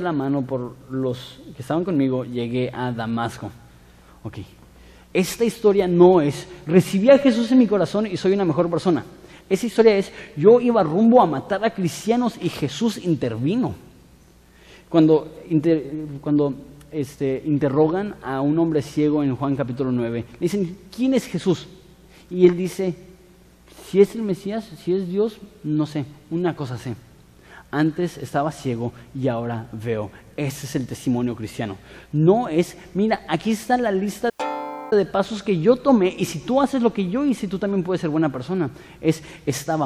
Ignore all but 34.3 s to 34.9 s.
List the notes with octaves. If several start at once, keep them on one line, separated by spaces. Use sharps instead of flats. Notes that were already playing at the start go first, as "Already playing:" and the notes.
D3 G3 C4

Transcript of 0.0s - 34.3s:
la mano por los que estaban conmigo, llegué a Damasco. Ok. Esta historia no es, recibí a Jesús en mi corazón y soy una mejor persona. Esa historia es, yo iba rumbo a matar a cristianos y Jesús intervino. Cuando, cuando este, interrogan a un hombre ciego en Juan capítulo 9, le dicen, ¿quién es Jesús? Y él dice, si es el Mesías, si es Dios, no sé, una cosa sé. Antes estaba ciego y ahora veo. Ese es el testimonio cristiano. No es, mira, aquí está la lista